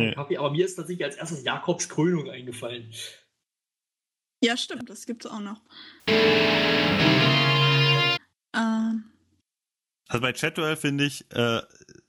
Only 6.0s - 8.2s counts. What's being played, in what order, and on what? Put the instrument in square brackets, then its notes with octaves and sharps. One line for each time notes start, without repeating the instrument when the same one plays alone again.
[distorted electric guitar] E2 G#2 [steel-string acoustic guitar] A3 [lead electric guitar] D4 G#4
[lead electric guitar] E2 C4 [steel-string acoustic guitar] G2 D4
[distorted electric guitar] F2 G#3 [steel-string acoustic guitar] C3 D#3 [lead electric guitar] G3 E4
[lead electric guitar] C#3 [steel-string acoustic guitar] A#3 [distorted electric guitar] F4 C6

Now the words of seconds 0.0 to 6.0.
keinen Kaffee, aber mir ist tatsächlich als erstes Jakobskrönung eingefallen. Ja, stimmt, das gibt's auch noch.